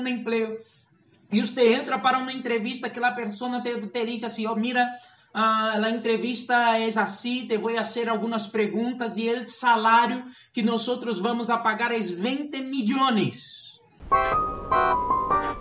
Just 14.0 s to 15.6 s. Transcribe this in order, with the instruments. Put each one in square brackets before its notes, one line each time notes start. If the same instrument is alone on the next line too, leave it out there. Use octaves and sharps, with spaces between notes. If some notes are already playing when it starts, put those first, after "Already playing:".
[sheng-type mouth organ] G4 C5 E5 G5 [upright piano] C#6
[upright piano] D#6
[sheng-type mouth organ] F#4 B4 E5 G5 [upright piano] C6
[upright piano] B5
C6
[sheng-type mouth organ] D4 G4 A#4 [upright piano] D6